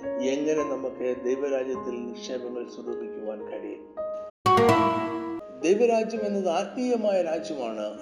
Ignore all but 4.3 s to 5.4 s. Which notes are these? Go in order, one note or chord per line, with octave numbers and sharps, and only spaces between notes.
F#4
A#3
E4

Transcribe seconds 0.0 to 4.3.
എങ്ങനെ നമുക്ക് ദൈവരാജ്യത്തിൽ നിക്ഷേപങ്ങൾ സ്വരൂപിക്കുവാൻ കഴിയും?